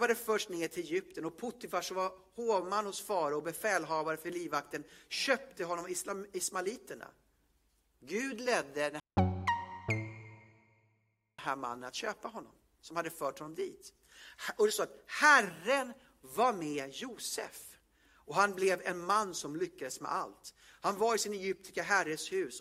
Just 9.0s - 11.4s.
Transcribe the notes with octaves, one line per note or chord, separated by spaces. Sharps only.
F#2 F#3 F#5
A#5 A#6
A2 C7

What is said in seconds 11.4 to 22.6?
här mannen att köpa honom, som hade fört honom dit. Och det står att Herren var med Josef och han blev en man som lyckades med allt. Han var i sin egyptiska herres hus